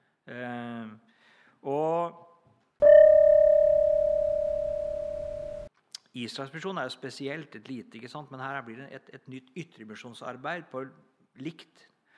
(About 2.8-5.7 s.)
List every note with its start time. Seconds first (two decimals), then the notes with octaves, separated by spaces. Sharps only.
2.82 D5 D#5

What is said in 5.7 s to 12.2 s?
Israelsmisjonen er jo spesielt et lite, ikke sant? men her blir det et, et nytt ytremisjonsarbeid på likt.